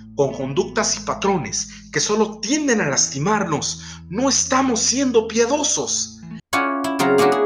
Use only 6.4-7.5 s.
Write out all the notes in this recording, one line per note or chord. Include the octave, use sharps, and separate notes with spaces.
C#4 E4 F4 C#5 D5 F#5
E4
C#3 F#3 C4 F4 A#5
A#3 C#4 D4 E4 F#4
G#4